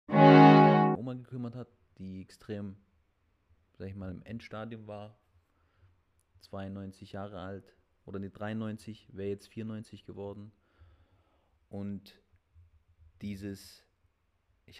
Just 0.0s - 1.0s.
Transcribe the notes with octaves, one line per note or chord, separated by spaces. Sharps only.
D#3 G#3 C#4 F#4